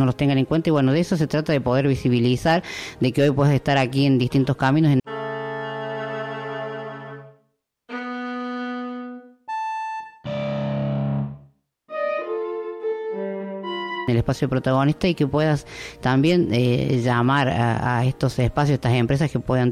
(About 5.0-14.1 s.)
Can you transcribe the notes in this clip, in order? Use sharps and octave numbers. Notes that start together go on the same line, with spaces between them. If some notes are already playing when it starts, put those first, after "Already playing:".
C#3 A3
B3
A5
C#2 D5
D5 D#5
F4 A4
A4
G3
F4 B5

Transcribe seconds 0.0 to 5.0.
los tengan en cuenta y bueno, de eso se trata de poder visibilizar, de que hoy puedas estar aquí en distintos caminos en